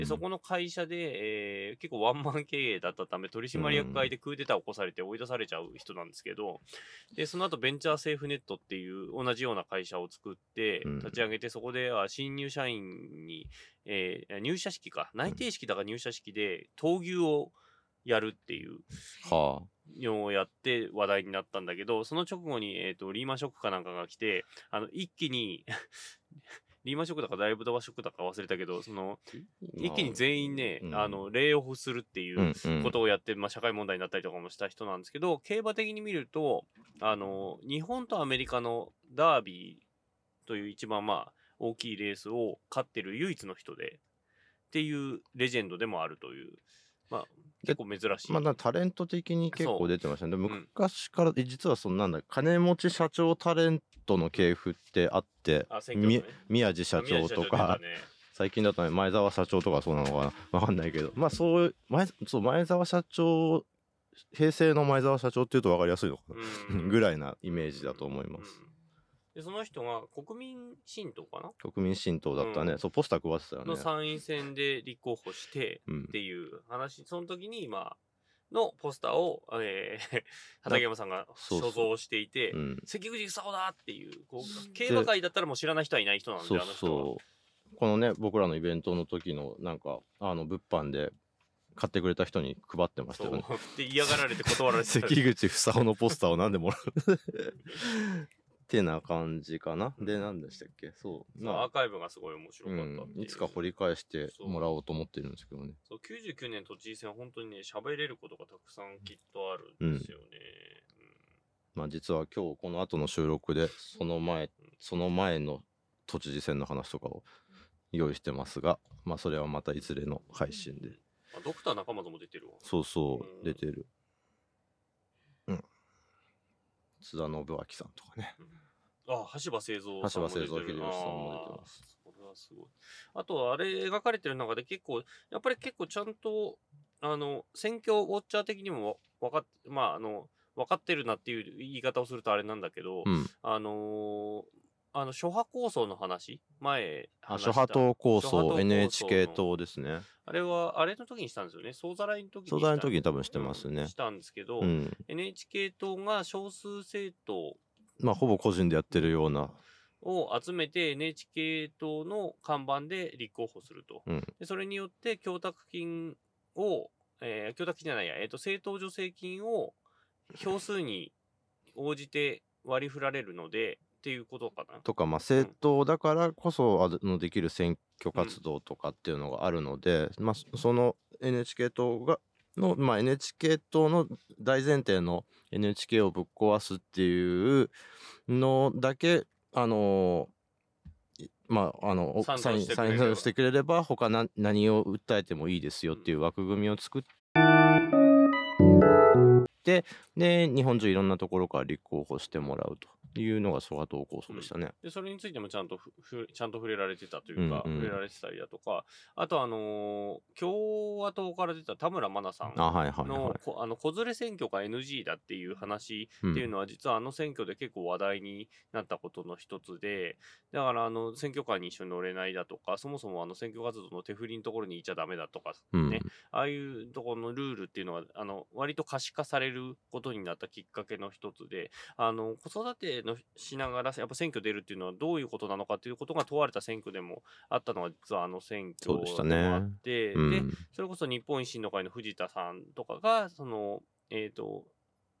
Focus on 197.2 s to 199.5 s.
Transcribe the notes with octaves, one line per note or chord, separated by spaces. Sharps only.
D#3 E4 F#5 A5 D6
C#4 D#5
B5
F#2 D3 E3 F#3 D4
G#4 A4 B4 E5
B2 F#4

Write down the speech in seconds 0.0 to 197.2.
で、そこの会社で、えー結構ワンマン経営だったため、取締役会でクーデターを起こされて追い出されちゃう人なんですけど、で、その後ベンチャーセーフネットっていう同じような会社を作ってうん、立ち上げて、そこでは新入社員に、えー入社式か、内定式だか入社式で闘牛をやるっていうはのをやって話題になったんだけど、その直後に、えっ、と、リーマンショックかなんかが来て、あの、一気に、リーマンショックだかダイブドバショックだか忘れたけど、その、あ。一気に全員ね、うんあの、レイオフするっていうことをやって、まあ、社会問題になったりとかもした人なんですけど、競馬的に見ると、あの、日本とアメリカのダービーという一番まあ、大きいレースを勝ってる唯一の人で、っていうレジェンドでもあるという、まあ、結構珍しい。まあ、タレント的に結構出てましたね。でん昔から、実はそんなんだ、金持ち社長タレントの系譜ってあって、ね。み宮地社長とか、ね最近だとね、前澤社長とかそうなのかな わかんないけど、まあそういう、前、そう、前澤社長、平成の前澤社長っていうとわかりやすいのかな、うん ぐらいなイメージだと思います。うんで、その人が国民新党かな？国民新党だったね。うんそう、ポスター配ってたよね。の参院選で立候補して、うんっていう話、その時に、まあ、のポスターを、えー、畠山さんがそうそう所蔵していて、うん。関口勲だっていう、こう、競馬界だったらもう知らない人はいない人なんで、そうあの人は。そう。このね、僕らのイベントの時の、なんか、あの、物販で買ってくれた人に配ってましたそうよね。で、嫌がられて断られてた。関口房夫のポスターをなんでもらうってな感じかな。で、何でしたっけ？そう。そうアーカイブがすごい面白うかったいう。ん、いつか掘り返してもらおうと思ってるんですけどね。そう、99年都知事選は本当にね、喋れることがたくさんきっとあるんですよね。まあ実は今日この後の収録で、その前、その前の都知事選の話とかを用意してますが、まあそれはまたいずれの配信で。あドクター仲間とも出てるわ。そうそうう、ん出てる。うん。津田信明さんとかね。あ、橋場製造さんも出てる。橋場製造秀吉さんも出てますあー。それはすごい。あとは、あれ描かれてる中で結構、やっぱり結構ちゃんと、あの、選挙ウォッチャー的にも分かっ、まあ、あの、分かってるなっていう言い方をするとあれなんだけど、うん。あのーあの、諸派構想の話？前あ、話した、諸派党構想、NHK 党ですね。あれは、あれの時にしたんですよね？総ざらいの時に。総ざらいの時に多分してますねうんしたんですけど、うん。NHK 党が少数政党 まあほぼ個人でやってるような。を集めて NHK 党の看板で立候補すると。うん。でそれによって供託金を、えー、供託金じゃないや、えっ、と、政党助成金を票数に応じて割り振られるので、っていうことかな。とか、まあ政党だからこそあのできる選挙活動とかっていうのがあるので、まあそその NHK 党が、の、まあ NHK 党の 大前提の NHK をぶっ壊すっていう のだけ、あのいまあ、あの、賛同サイン、してくれれば。サインしてくれれば、他な何を訴えてもいいですよっていう枠組みを作っ